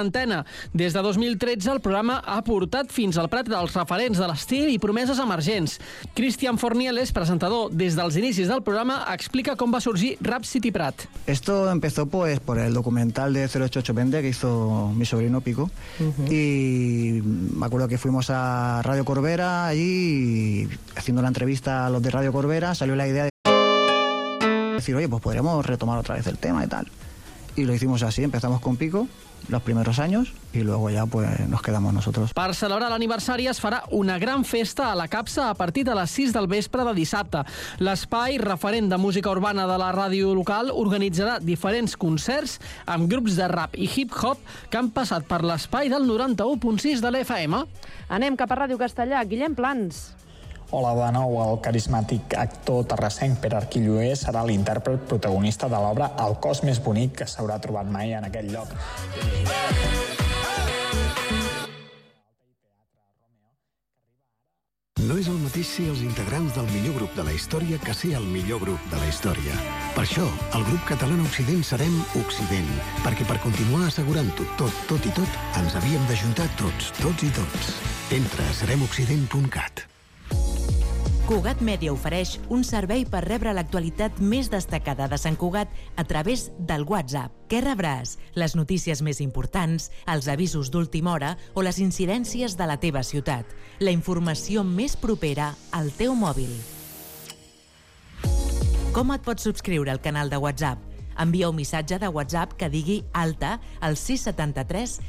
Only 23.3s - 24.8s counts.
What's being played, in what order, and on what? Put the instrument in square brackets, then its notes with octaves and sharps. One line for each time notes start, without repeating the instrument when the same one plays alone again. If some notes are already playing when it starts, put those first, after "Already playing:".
[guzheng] G#3 C4 [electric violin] D5
[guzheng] G#5
[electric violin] A3 [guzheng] A4 B5